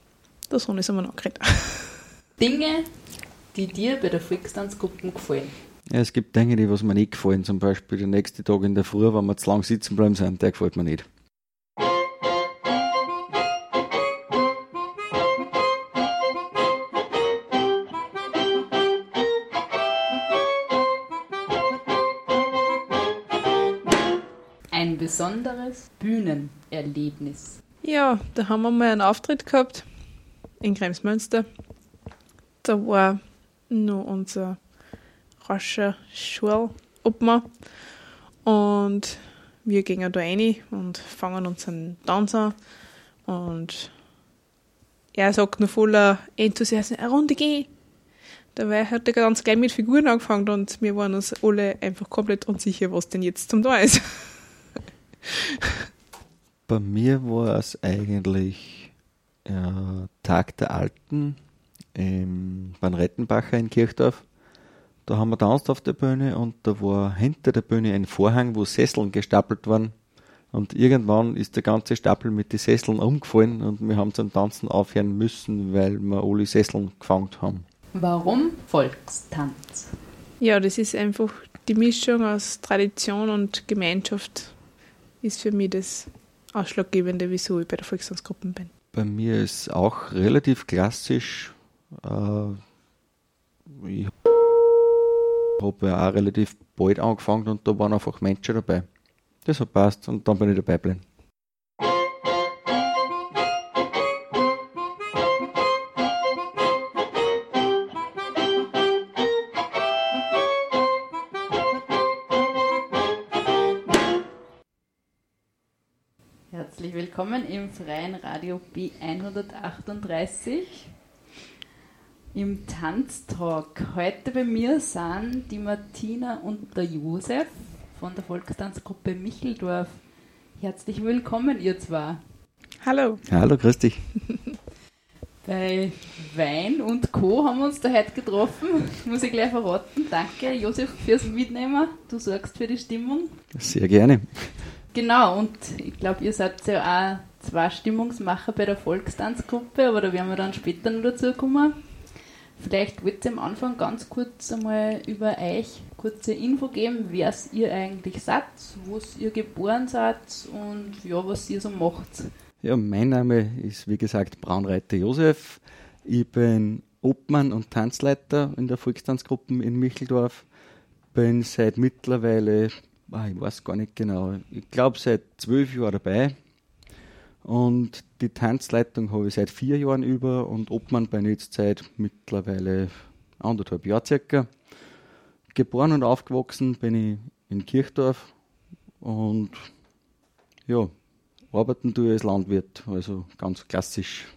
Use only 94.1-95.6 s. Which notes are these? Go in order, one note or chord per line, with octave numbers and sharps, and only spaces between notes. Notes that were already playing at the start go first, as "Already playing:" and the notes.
A#4